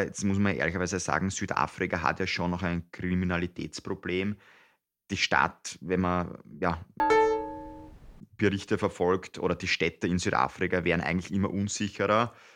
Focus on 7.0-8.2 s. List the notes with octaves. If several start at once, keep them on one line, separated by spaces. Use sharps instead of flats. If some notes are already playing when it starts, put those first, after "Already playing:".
Already playing: D#4 A#4 C#5 A5
A4